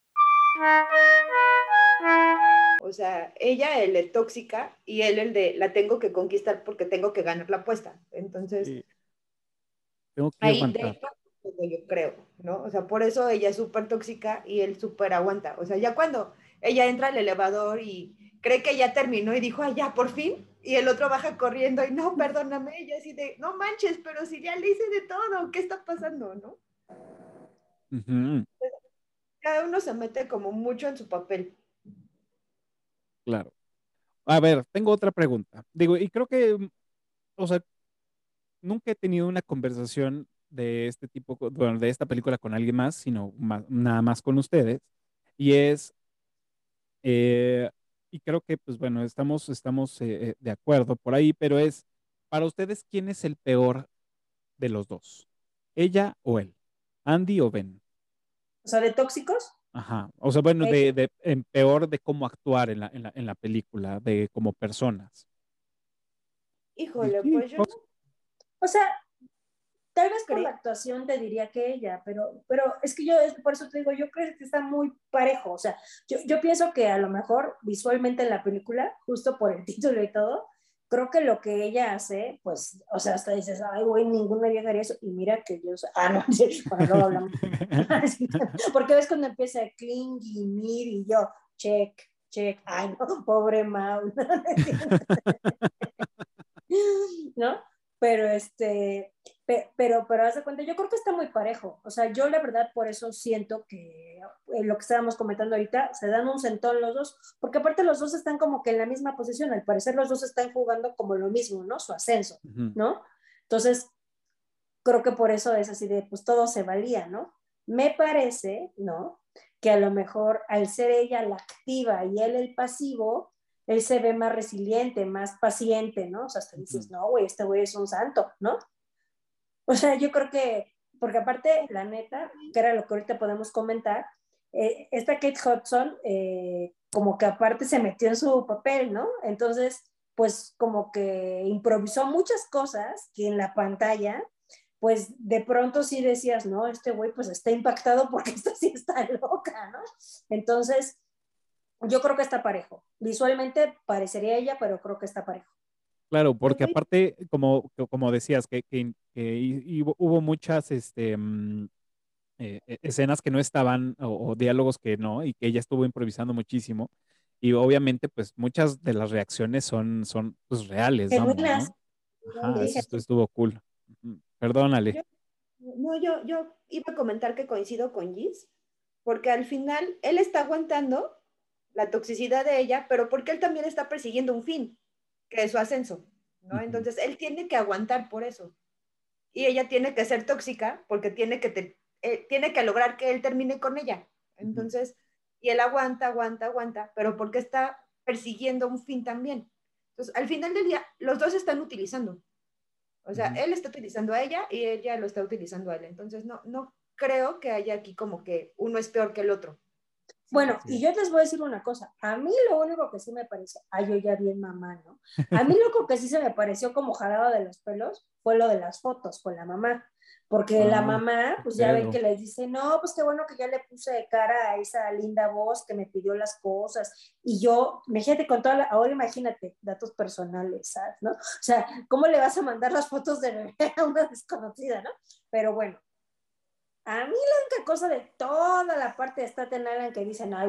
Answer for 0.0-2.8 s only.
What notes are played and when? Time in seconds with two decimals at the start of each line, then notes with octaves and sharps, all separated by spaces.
0.18 D6
0.58 D#4
0.91 D#5
1.31 B4
1.70 G#5
2.03 E4
2.39 G#5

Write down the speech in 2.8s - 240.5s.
O sea, ella el de tóxica y él el de la tengo que conquistar porque tengo que ganar la apuesta. Entonces, tengo que ahí, aguantar yo creo, ¿no? O sea, por eso ella es súper tóxica y él súper aguanta. O sea, ya cuando ella entra al elevador y cree que ya terminó y dijo, ay, ya, por fin, y el otro baja corriendo y no, perdóname, ella así de, no manches, pero si ya le hice de todo, ¿qué está pasando, no? Cada uno se mete como mucho en su papel. Claro. A ver, tengo otra pregunta. Digo, y creo que, o sea, nunca he tenido una conversación de este tipo, bueno, de esta película con alguien más, sino nada más con ustedes. Y es, eh, y creo que, pues bueno, estamos, estamos eh, eh, de acuerdo por ahí, pero es, para ustedes, ¿quién es el peor de los dos? ¿Ella o él? ¿Andy o Ben? O sea, de tóxicos. Ajá. O sea, bueno, de, de en peor de cómo actuar en la, en la, en la película, de como personas. Híjole, pues yo. O sea, Tal vez por la actuación te diría que ella, pero, pero es que yo, por eso te digo, yo creo que está muy parejo. O sea, yo, yo pienso que a lo mejor visualmente en la película, justo por el título y todo, creo que lo que ella hace, pues, o sea, hasta dices, ay, güey, ninguna vieja haría eso. Y mira que yo, ah, no, bueno, no hablamos. Porque ves cuando empieza Kling y Mir y yo, check, check, ay, no, pobre Mau. ¿No? Pero este, pero, pero haz de cuenta, yo creo que está muy parejo. O sea, yo la verdad por eso siento que eh, lo que estábamos comentando ahorita, se dan un sentón los dos, porque aparte los dos están como que en la misma posición, al parecer los dos están jugando como lo mismo, ¿no? Su ascenso, ¿no? Entonces, creo que por eso es así de, pues todo se valía, ¿no? Me parece, ¿no? que a lo mejor al ser ella la activa y él el pasivo, él se ve más resiliente, más paciente, ¿no? O sea, hasta dices, no, güey, este güey es un santo, ¿no? O sea, yo creo que, porque aparte, la neta, que era lo que ahorita podemos comentar, eh, esta Kate Hudson, eh, como que aparte se metió en su papel, ¿no? Entonces, pues como que improvisó muchas cosas que en la pantalla, pues de pronto sí decías, no, este güey pues está impactado porque esta sí está loca, ¿no? Entonces, yo creo que está parejo. Visualmente parecería ella, pero creo que está parejo. Claro, porque aparte, como, como decías, que, que, hubo muchas este, mm, eh, e, escenas que no estaban o, diálogos que no, y que ella estuvo improvisando muchísimo. Y obviamente, pues muchas de las reacciones son, son pues, reales, ¿no? Ajá, esto estuvo cool. Perdónale. no, yo, yo iba a comentar que coincido con Gis, porque al final él está aguantando la toxicidad de ella, pero porque él también está persiguiendo un fin, que es su ascenso, ¿no? Entonces, él tiene que aguantar por eso. Y ella tiene que ser tóxica porque tiene que, eh, tiene que lograr que él termine con ella. Entonces, y él aguanta, aguanta, aguanta, pero porque está persiguiendo un fin también. Entonces, al final del día, los dos están utilizando. O sea, él está utilizando a ella y ella lo está utilizando a él. Entonces, no, no creo que haya aquí como que uno es peor que el otro. Bueno, y yo les voy a decir una cosa, a mí lo único que sí me pareció, ay, yo ya bien mamá, ¿no? A mí lo único que sí se me pareció como jalado de los pelos fue lo de las fotos con la mamá, porque la ah, mamá, pues ya ven que les dice, no, pues qué bueno que ya le puse de cara a esa linda voz que me pidió las cosas, y yo, imagínate con toda la, ahora imagínate, datos personales, ¿sabes? ¿No? O sea, ¿cómo le vas a mandar las fotos de bebé a una desconocida, ¿no? Pero bueno, a mí la única cosa de toda la parte de Staten Island que dicen, ay,